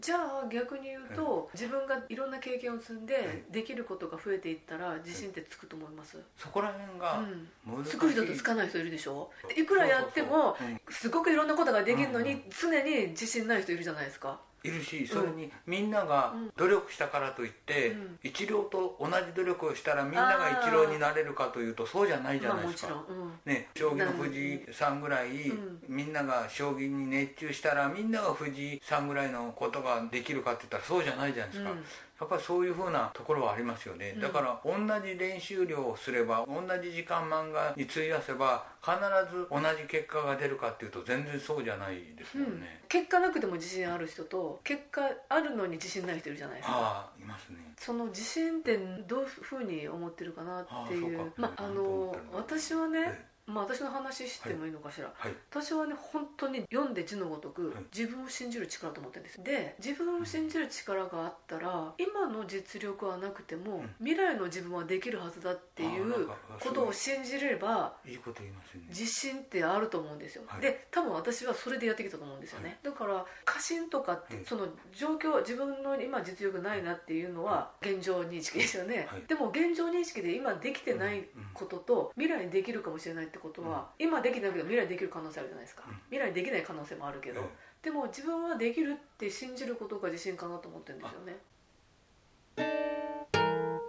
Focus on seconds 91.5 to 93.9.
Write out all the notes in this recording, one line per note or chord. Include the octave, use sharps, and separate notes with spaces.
D4 D#4 A4
E3 A#4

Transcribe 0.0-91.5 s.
じゃあ逆に言うと、自分がいろんな経験を積んで、できることが増えていったら自信ってつくと思います、そこら辺がうんつく人とつかない人いるでしょ？でいくらやってもすごくいろんなことができるのに、うん常に自信ない人いるじゃないですかいるしそれにみんなが努力したからといって、うん。一郎と同じ努力をしたらみんなが一郎になれるかというとそうじゃないじゃないですか、ろん、うん、ね、将棋の藤井さんぐらい、うん。みんなが将棋に熱中したらみんなが藤井さんぐらいのことができるかって言ったらそうじゃないじゃないですか、うん。やっぱりそういうふうなところはありますよね、だから同じ練習量をすれば同じ時間漫画に費やせば必ず同じ結果が出るかっていうと全然そうじゃないですよね、結果なくても自信ある人と結果あるのに自信ない人いるじゃないですか。ああいますね。その自信ってどういうふうに思ってるかなっていう。まああの私はね、えまあ私の話してもいいのかしら、はい。私はね本当に読んで字のごとく、はい。自分を信じる力と思ってるんです。で自分を信じる力があったら今の実力はなくても、ん。未来の自分はできるはずだっていうことを信じればいいこと言いますよね。自信ってあると思うんですよ、はい。で多分私はそれでやってきたと思うんですよね、だから過信とかって、うん。その状況自分の今実力ないなっていうのは現状認識ですよね、はい。でも現状認識で今できてないことと未来にできるかもしれないってことは、今できないけど未来にできる可能性あるじゃないですか、うん。未来にできない可能性もあるけど、えでも自分はできるって信じることが自信かなと思ってるんですよね。